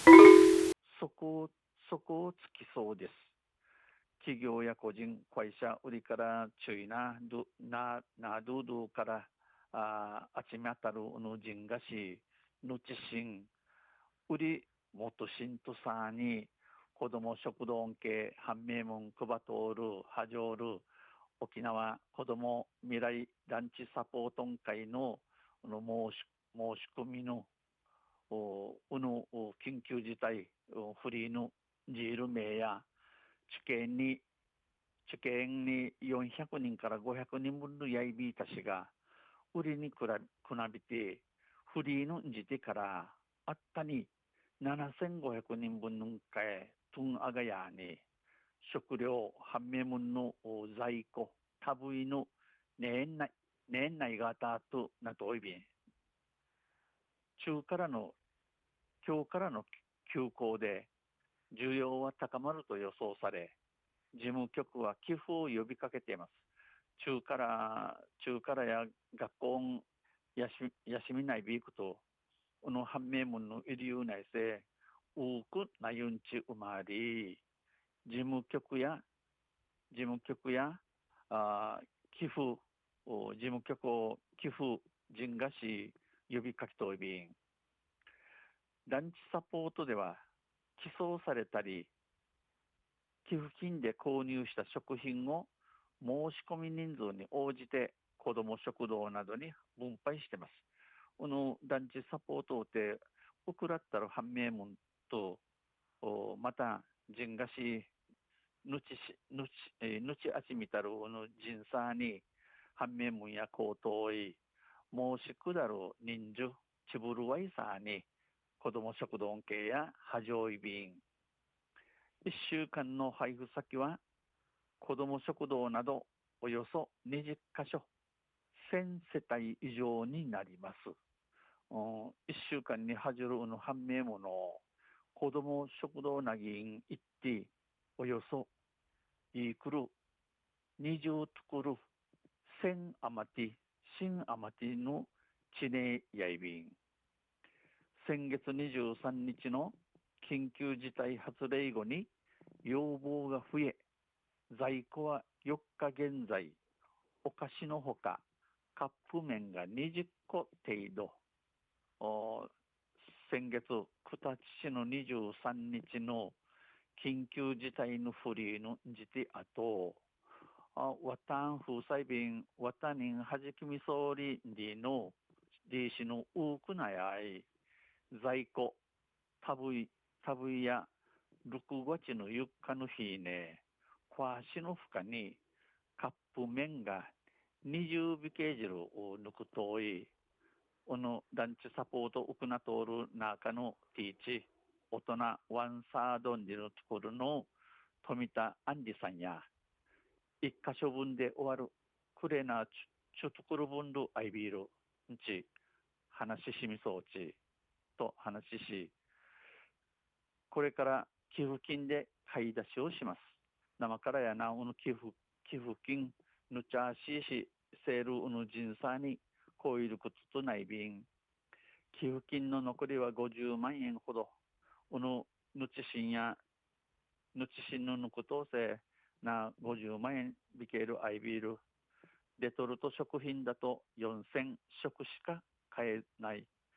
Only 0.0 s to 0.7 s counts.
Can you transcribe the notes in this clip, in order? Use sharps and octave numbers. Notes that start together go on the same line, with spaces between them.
E4
F#4
G#4
F#4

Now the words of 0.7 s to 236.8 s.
底を底をつきそうです。企業や個人、会社、売りから注意な、どな、などどから、あ、あちみあたるうの人がし、ぬちしん、売り、もとしんとさに、子ども食堂恩恵、判明門、くばとおる、はじょうる、沖縄子ども未来ランチサポート会のの申し申し込みのおの緊急事態フリーのジール名や知見に 知見に400人から500人分のやいびいたしが 売りにくらくなびてフリーの時てからあったに 7500人分のんかえトンアガヤに 食料判明門の在庫タブイの年内年内型となといびん。中からの今日からの休校で需要は高まると予想され、事務局は寄付を呼びかけています。中から、中からや学校やし休みないビークと、この判明門の入りうないせ、多くなゆんちうまり、事務局や、事務局や、あ寄付、事務局を寄付人がし呼びかけといびん。ランチサポートでは、寄贈されたり寄付金で購入した食品を申し込み人数に応じて子ども食堂などに分配してます。この団地サポートで送らったら判明門とまた人がしぬちしぬち、えぬちあちみたるの人さに判明門や高等い申しくだる人数ちぶるわいさに子ども食堂恩恵や波状移便 1週間の配布先は 子ども食堂など およそ20箇所。1000世帯以上になります。1週間にはじるの判明もの子ども食堂なぎん行っておよそいくる 20とくる 1000余り 新余りの地ねやいびん。先月23日の 緊急事態発令後に要望が増え 在庫は4日現在 お菓子のほか カップ麺が20個程度。先月九田市の23日の 緊急事態のフリーの時期あとワタン風災便ワタニンはじきみ総理の D 氏の多くなやい。在庫、タブイ、タブイや 6月の4日の日ね、kwa しの負荷に カップ麺が 20尾形汁を抜くとおい、おの団地サポートウクナトール中のティーチ大人ワンサードンディのところの富田アンディさんや一箇所分で終わるクレナチュトクルブンルアイビールんち話しみそうち。と話しこれから寄付金で買い出しをします。生からやなおの寄付寄付金ぬちゃししセールうぬ人さにこういることとないびん。寄付金の残りは50万円ほど。うぬぬちしんやぬちしんのぬことせ な50万円ビケるアイビール。レトルト食品だと4000食しか買えない。